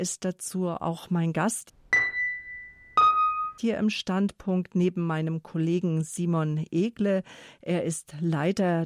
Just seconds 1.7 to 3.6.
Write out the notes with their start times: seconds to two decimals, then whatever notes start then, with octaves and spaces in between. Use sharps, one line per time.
1.93 B6
2.97 D#6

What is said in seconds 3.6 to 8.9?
hier im Standpunkt neben meinem Kollegen Simon Egle. Er ist Leiter